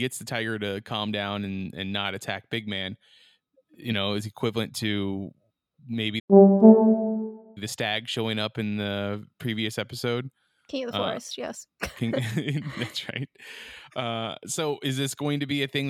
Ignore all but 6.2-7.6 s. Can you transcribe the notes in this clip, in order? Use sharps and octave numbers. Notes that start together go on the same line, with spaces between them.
G3
A3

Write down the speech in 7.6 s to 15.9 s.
the stag showing up in the previous episode King of the Uh, forest, yes. King- that's right uh so is this going to be a thing